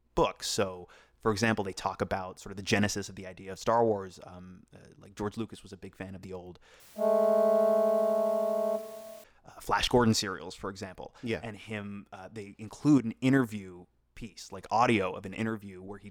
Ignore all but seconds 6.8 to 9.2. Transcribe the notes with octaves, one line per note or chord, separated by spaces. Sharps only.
G#3 A3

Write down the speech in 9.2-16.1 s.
uh, Flash Gordon serials, for example. Yeah. And him, uh, they include an interview piece, like audio of an interview where he